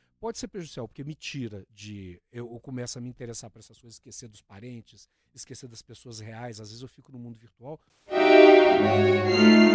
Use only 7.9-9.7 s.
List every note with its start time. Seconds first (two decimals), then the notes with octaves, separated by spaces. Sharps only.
8.12 D#4 F#4 G4 E5 F5 G5
8.78 G#2 F#4 C#5
9.29 A3 D#4 F4 F6 C7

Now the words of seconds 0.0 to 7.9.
Pode ser prejudicial porque me tira de. Eu, eu começo a me interessar por essas coisas, esquecer dos parentes, esquecer das pessoas reais. Às vezes eu fico no mundo virtual.